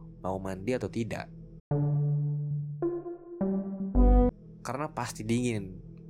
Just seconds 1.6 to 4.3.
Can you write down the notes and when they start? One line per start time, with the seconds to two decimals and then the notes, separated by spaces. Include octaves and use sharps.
1.71 D3
2.82 F4
3.41 G3
3.95 G1 B3